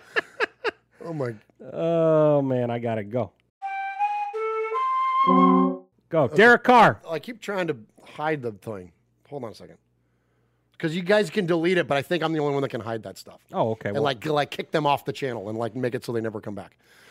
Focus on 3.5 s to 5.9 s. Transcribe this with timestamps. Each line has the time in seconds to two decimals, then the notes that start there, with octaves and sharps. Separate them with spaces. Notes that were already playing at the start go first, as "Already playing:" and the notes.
3.63 G5
3.99 G#5
4.34 A4
4.73 C6
5.27 F#3 C4